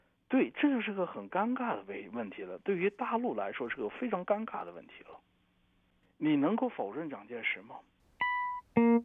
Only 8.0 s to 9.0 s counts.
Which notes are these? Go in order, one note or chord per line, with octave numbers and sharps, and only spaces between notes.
B5
A#3